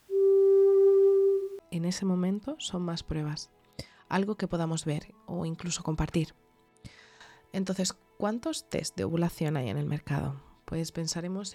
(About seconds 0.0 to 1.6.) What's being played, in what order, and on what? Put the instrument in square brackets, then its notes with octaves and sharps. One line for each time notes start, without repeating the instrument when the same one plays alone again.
[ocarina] G4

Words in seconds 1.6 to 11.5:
en ese momento son más pruebas, algo que podamos ver o incluso compartir. Entonces, ¿cuántos test de ovulación hay en el mercado? Pues pensaremos